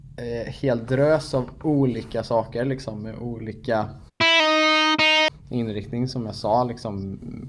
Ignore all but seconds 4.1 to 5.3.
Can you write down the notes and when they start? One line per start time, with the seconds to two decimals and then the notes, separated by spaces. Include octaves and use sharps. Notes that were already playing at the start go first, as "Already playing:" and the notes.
4.21 E4
4.40 D#4
4.99 D#4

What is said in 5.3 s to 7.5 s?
inriktning som jag sa liksom